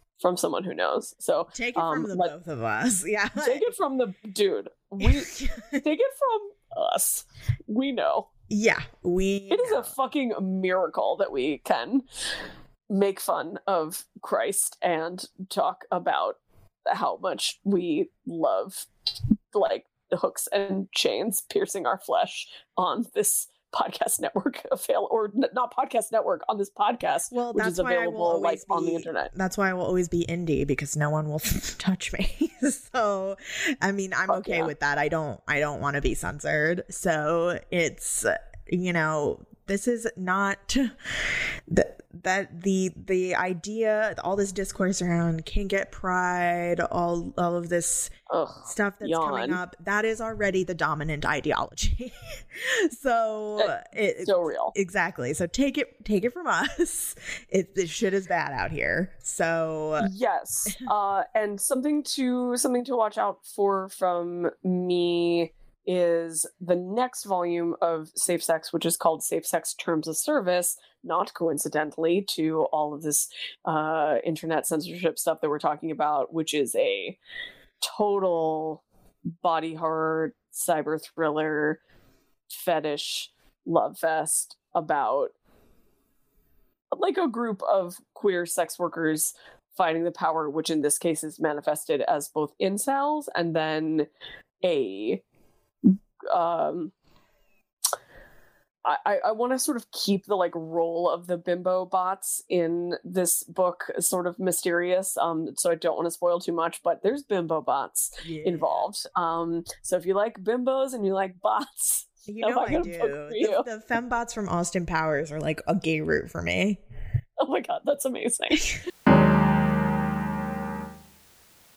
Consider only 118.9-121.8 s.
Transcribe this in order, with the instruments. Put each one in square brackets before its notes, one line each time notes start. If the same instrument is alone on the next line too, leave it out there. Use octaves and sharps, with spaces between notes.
[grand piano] D#2 F#3 G#3 D4